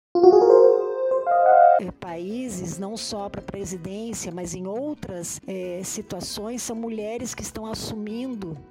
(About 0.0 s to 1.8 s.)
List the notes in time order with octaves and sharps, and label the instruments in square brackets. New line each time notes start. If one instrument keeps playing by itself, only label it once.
[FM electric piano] F4
F#4
G#4
A#4
C5
C5
F5
D#5
F#5
F5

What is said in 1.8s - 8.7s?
países, não só para a presidência, mas em outras é, situações, são mulheres que estão assumindo